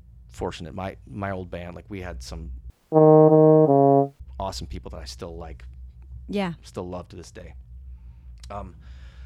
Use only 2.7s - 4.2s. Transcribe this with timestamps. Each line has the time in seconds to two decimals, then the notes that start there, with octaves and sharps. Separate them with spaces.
2.93 D#3
3.30 D#3
3.68 C#3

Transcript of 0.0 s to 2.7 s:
fortunate. My my old band, like we had some